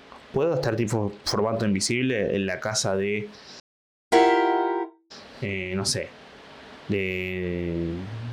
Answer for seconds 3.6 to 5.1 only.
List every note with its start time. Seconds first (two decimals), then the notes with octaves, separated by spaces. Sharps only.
4.12 E4 F4 G4 A#4 E5 F#5